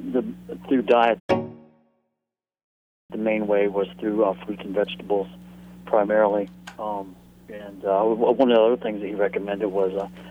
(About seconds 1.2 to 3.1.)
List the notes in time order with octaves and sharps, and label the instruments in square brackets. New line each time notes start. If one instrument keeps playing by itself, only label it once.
[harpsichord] D#3 F#3 A#3 C#4